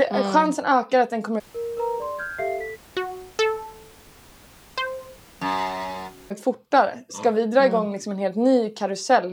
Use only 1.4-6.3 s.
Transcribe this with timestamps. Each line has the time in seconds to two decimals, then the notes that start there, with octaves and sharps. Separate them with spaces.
1.55 A#4
1.77 A#4 B4 A#5
1.98 G#4 D5 C6
2.19 F6 G6 G#6
2.38 G4 A4 E5 F5 C7
2.59 A4 B6
2.97 F#4
3.39 A4
4.78 C5
5.41 F#2